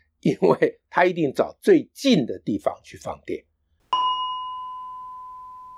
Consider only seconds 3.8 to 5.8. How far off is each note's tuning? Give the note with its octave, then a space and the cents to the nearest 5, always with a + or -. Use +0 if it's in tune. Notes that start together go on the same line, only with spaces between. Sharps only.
B5 +40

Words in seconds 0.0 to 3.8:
因为它一定找最近的地方去放电。